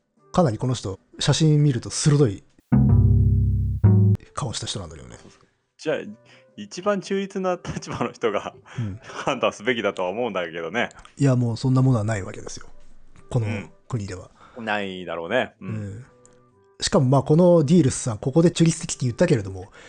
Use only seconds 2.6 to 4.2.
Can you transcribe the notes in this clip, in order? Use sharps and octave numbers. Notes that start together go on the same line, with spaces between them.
C2 C3 G#3 B3
C2 G2 A#2 G3
G#2 F#3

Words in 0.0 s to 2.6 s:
かなりこの人、写真見ると鋭い